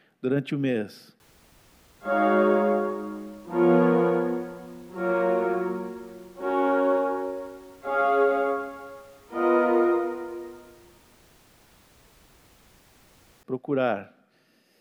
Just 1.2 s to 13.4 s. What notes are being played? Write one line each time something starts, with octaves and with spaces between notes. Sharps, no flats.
G#3 D#4 F#4 C#5 F5
F3 B3 F4 A#4 C#5
F#3 A#3 F4 A#4 C#5
C#4 F#4 A#4 C#5
C#4 G#4 C#5 F5
B3 F4 A#4 D#5